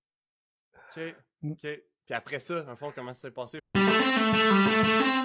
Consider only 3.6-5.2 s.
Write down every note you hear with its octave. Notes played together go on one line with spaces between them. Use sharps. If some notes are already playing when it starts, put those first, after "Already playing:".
G3
A3
C4
A3
A3
G3
A3
A3
C4